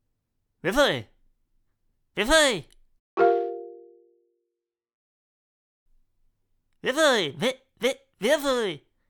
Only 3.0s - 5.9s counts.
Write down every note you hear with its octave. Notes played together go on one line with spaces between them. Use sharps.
F4 G4 A#4 F5